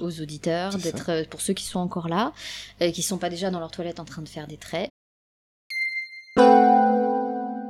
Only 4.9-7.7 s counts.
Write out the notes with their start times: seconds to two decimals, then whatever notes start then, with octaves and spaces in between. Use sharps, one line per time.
5.70 C7
6.37 A3 B3 C4 B4 F#5 G5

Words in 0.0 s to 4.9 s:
aux auditeurs d'être euh, pour ceux qui sont encore là, euh, qui sont pas déjà dans leur toilette en train de faire des traits.